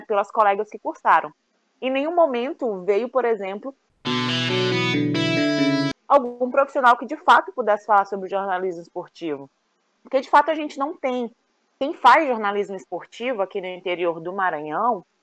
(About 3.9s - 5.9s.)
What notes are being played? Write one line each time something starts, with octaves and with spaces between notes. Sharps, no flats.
B2 D3
E3
D3 F#3
E3 B3
D3
E3 E4
D3
C#3